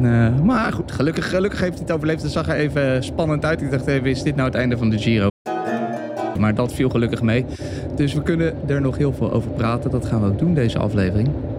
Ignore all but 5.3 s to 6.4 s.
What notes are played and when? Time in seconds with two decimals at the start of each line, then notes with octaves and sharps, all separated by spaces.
5.46 E3 F#4 G#4 D#5
5.65 F3 A3 A#3 F4 G#4 D#5
5.77 C3
5.93 D#4 D5
6.17 D#4 E4 F#4 G4